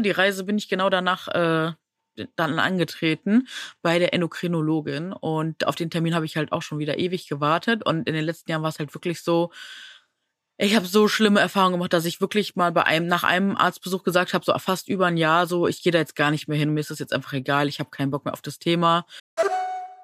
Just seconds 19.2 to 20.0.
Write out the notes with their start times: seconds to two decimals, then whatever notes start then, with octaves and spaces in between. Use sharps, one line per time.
19.38 E5
19.44 G4
19.50 F#5